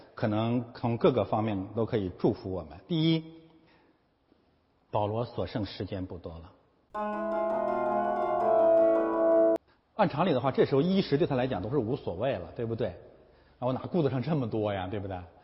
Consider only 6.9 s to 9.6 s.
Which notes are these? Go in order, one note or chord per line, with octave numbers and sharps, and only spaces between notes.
G#3
G#3 E4 E5
G#3 F4 F5
B2 D#4 D#5
B2 F4 F5
G#3
F#4 F#5
B2
F4 F5
B2
A2 E4 E5
A2 D#4 D#5
A2 C#4 C#5
G3 B3 B4
E3
A2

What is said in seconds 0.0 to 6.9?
可能从各个方面都可以祝福我们。第一，保罗所剩时间不多了。